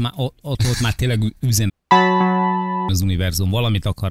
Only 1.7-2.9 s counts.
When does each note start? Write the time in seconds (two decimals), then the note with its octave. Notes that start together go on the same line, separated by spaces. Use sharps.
1.91 F#3 A5 B5
2.20 F#3